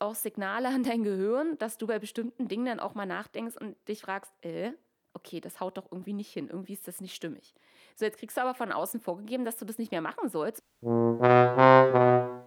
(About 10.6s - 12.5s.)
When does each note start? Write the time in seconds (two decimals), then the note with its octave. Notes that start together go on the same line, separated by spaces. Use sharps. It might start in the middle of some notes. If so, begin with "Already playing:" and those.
10.85 A#2
11.21 B2
11.57 C3
11.92 B2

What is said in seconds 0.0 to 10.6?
auch Signale an dein Gehirn, dass du bei bestimmten Dingen dann auch mal nachdenkst und dich fragst, äh, okay, das haut doch irgendwie nicht hin, irgendwie ist das nicht stimmig. So, jetzt kriegst du aber von außen vorgegeben, dass du das nicht mehr machen sollst